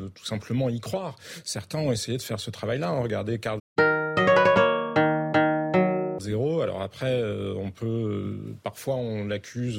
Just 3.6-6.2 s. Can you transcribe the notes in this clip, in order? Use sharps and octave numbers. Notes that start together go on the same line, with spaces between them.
D#3 A#4
F#3 D#5
C#5
B4
C#5
A#3 C#5
D#3
D#3
F#3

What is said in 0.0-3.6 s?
tout simplement y croire. Certains ont essayé de faire ce travail-là. Regardez Carl